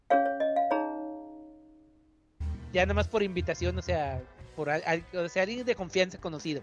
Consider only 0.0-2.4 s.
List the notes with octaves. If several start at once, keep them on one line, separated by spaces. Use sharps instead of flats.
C#4 G#4 C#5 F5
C#5
D#5
F5
D#4 G#4 C#5 A#5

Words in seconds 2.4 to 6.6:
Ya nada más por invitación, o sea, por al- al- o sea, alguien de confianza conocido.